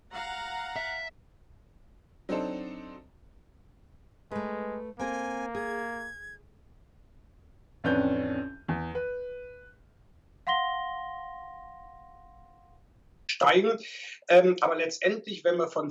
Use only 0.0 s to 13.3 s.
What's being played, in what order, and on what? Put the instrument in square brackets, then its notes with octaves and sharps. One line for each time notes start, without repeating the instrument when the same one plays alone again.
[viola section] F5 F#5 A#5
[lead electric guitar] E5
[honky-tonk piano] F#3 C4 D4 D#4 A4 C5
[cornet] G#3 [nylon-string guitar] A3 B4
[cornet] A#3 [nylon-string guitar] C4 A4 A#4 [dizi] G#5
[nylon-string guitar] G#4 [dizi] G#6
[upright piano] A1 F2 C#4 D4 B4 G6
E2
B4
[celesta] F5 F#5 C6 A#6 G7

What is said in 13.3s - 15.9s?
steigen. Ähm, aber letztendlich, wenn wir von